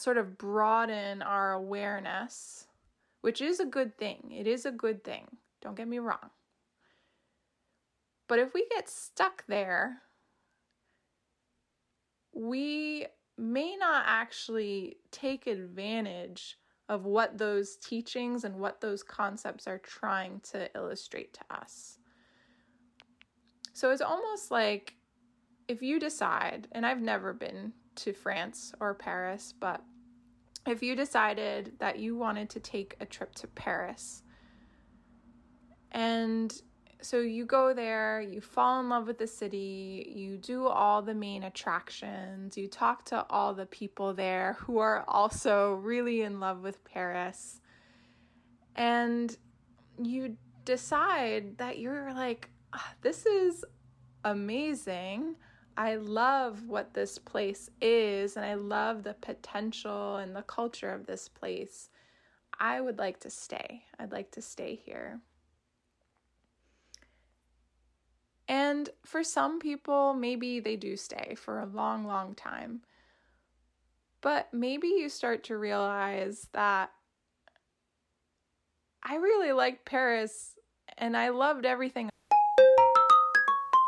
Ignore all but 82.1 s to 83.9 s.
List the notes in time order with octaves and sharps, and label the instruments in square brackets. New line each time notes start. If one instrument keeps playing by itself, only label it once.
[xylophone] G#5
C5
A#5
E6
D#6
G#6
C#6
C6